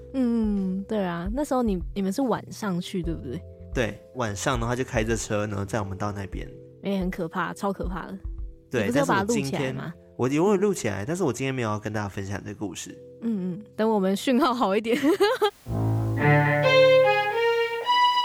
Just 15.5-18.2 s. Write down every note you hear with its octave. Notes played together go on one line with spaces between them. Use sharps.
A1
D3
C5
G#4
A#4
B5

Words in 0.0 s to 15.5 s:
嗯，对啊，那时候你你们是晚上去对不对？对，晚上的话就开着车，然后载我们到那边。哎、欸，很可怕，超可怕的。对，你不是要把它录起来吗？我有我录起来，但是我今天没有要跟大家分享这个故事。嗯嗯，等我们讯号好一点